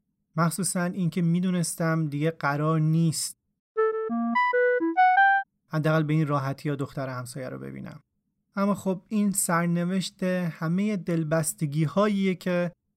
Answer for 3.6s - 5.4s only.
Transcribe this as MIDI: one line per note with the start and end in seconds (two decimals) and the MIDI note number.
3.77 3.90 69
3.92 4.07 69
4.09 4.32 58
4.35 4.49 83
4.53 4.76 71
4.80 4.90 64
4.97 5.14 78
5.17 5.38 79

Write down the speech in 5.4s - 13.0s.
حداقل به این راحتی ها دختر همسایه رو ببینم اما خب این سرنوشت همه دلبستگی هاییه که